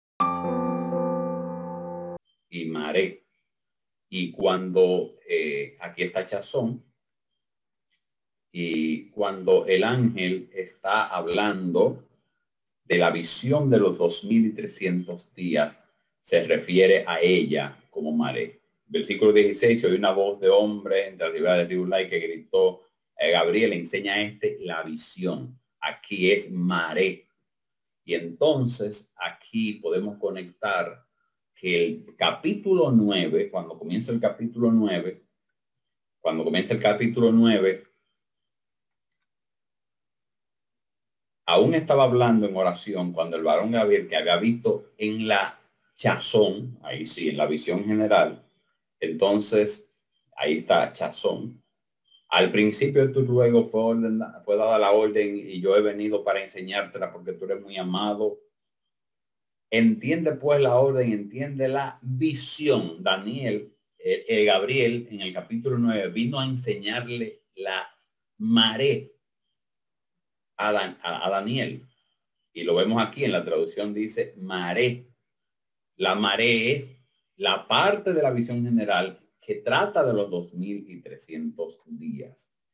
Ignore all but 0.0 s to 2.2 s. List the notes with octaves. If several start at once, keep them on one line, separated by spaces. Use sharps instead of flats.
F2 D6
F3 B3
F2
F3 B3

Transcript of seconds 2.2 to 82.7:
y maré. Y cuando eh, aquí está chazón, y cuando el ángel está hablando de la visión de los 2300 días, se refiere a ella como maré. Versículo 16, oí una voz de hombre entre la ribera de Riulay que gritó, eh, Gabriel enseña a este la visión. Aquí es maré. Y entonces aquí podemos conectar que el capítulo 9, cuando comienza el capítulo 9, cuando comienza el capítulo 9, aún estaba hablando en oración cuando el varón Gabriel, que había visto en la chazón, ahí sí, en la visión general, entonces ahí está chazón. Al principio de tu ruego fue, fue dada la orden y yo he venido para enseñártela porque tú eres muy amado. Entiende pues la orden, entiende la visión. Daniel, eh, Gabriel en el capítulo 9 vino a enseñarle la mare a, Daniel. Y lo vemos aquí en la traducción dice mare. La mare es la parte de la visión general que trata de los 2300 días.